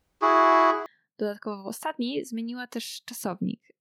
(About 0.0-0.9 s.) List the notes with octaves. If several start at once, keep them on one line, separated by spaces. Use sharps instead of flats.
E4 F#4 G#4